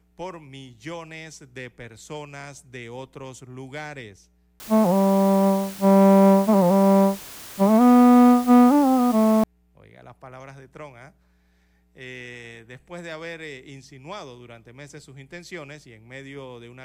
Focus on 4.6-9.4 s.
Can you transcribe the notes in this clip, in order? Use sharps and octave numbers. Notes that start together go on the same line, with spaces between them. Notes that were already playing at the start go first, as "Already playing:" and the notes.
A3
F3
G3
G3
A3
G3
F3
G3
G3
A3
B3
B3
D4
C4
B3
A3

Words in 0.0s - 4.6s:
por millones de personas de otros lugares.